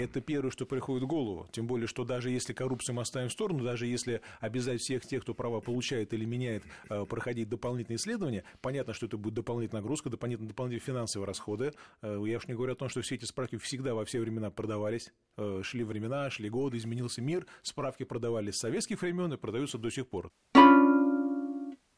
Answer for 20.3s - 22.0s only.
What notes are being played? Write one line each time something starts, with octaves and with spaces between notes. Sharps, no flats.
C#4 D4 F4 B5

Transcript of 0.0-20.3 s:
Это первое, что приходит в голову. Тем более, что даже если коррупцию мы оставим в сторону, даже если обязать всех тех, кто права получает или меняет, проходить дополнительные исследования, понятно, что это будет дополнительная нагрузка, дополнительные, дополнительные финансовые расходы. Я уж не говорю о том, что все эти справки всегда во все времена продавались. Шли времена, шли годы, изменился мир, справки продавались советских времен и продаются до сих пор.